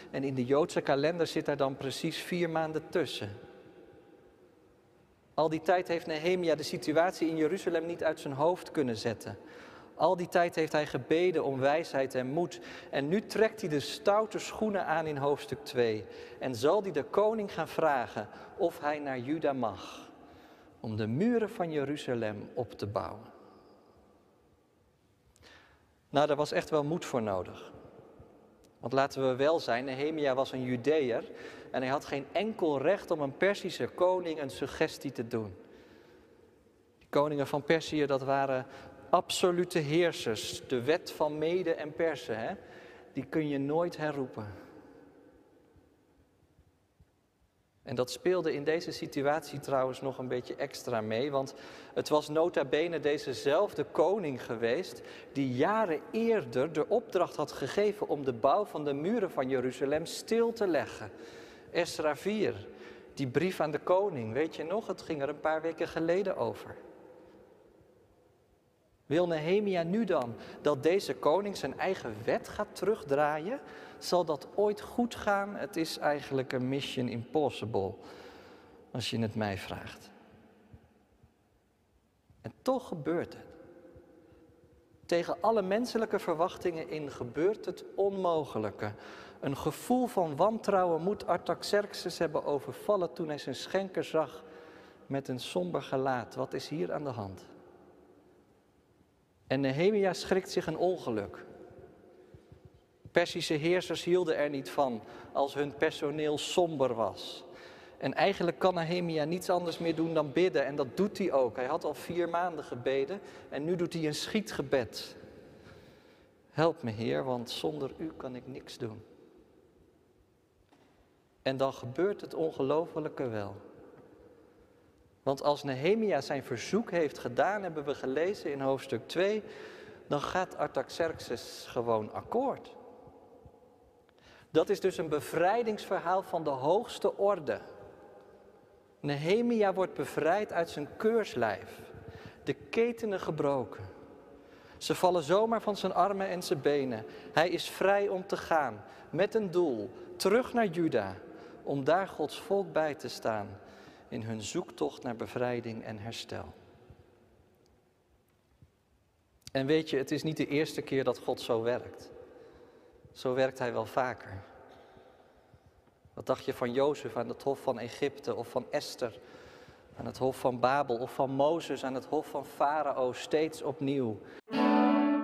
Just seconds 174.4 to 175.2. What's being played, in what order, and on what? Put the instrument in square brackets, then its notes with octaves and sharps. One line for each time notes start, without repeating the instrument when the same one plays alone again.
[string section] A3 [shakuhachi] B3 [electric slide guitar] C#4 D4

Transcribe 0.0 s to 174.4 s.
En in de Joodse kalender zit daar dan precies vier maanden tussen. Al die tijd heeft Nehemia de situatie in Jeruzalem niet uit zijn hoofd kunnen zetten. Al die tijd heeft hij gebeden om wijsheid en moed. En nu trekt hij de stoute schoenen aan in hoofdstuk 2. En zal hij de koning gaan vragen of hij naar Juda mag. Om de muren van Jeruzalem op te bouwen. Nou, daar was echt wel moed voor nodig. Want laten we wel zijn, Nehemia was een Judeër en hij had geen enkel recht om een Persische koning een suggestie te doen. Die koningen van Perzië, dat waren absolute heersers, de wet van Mede en Persen, hè, die kun je nooit herroepen. En dat speelde in deze situatie trouwens nog een beetje extra mee, want het was nota bene dezezelfde koning geweest die jaren eerder de opdracht had gegeven om de bouw van de muren van Jeruzalem stil te leggen. Esra 4, die brief aan de koning, weet je nog, het ging er een paar weken geleden over. Wil Nehemia nu dan dat deze koning zijn eigen wet gaat terugdraaien? Zal dat ooit goed gaan? Het is eigenlijk een mission impossible, als je het mij vraagt. En toch gebeurt het. Tegen alle menselijke verwachtingen in gebeurt het onmogelijke. Een gevoel van wantrouwen moet Artaxerxes hebben overvallen toen hij zijn schenker zag met een somber gelaat. Wat is hier aan de hand? En Nehemia schrikt zich een ongeluk. Persische heersers hielden er niet van als hun personeel somber was. En eigenlijk kan Nehemia niets anders meer doen dan bidden. En dat doet hij ook. Hij had al vier maanden gebeden en nu doet hij een schietgebed. Help me Heer, want zonder u kan ik niks doen. En dan gebeurt het ongelofelijke wel. Want als Nehemia zijn verzoek heeft gedaan, hebben we gelezen in hoofdstuk 2, dan gaat Artaxerxes gewoon akkoord. Dat is dus een bevrijdingsverhaal van de hoogste orde. Nehemia wordt bevrijd uit zijn keurslijf, de ketenen gebroken. Ze vallen zomaar van zijn armen en zijn benen. Hij is vrij om te gaan met een doel, terug naar Juda, om daar Gods volk bij te staan in hun zoektocht naar bevrijding en herstel. En weet je, het is niet de eerste keer dat God zo werkt. Zo werkt hij wel vaker. Wat dacht je van Jozef aan het hof van Egypte of van Esther aan het hof van Babel of van Mozes aan het hof van Farao steeds opnieuw.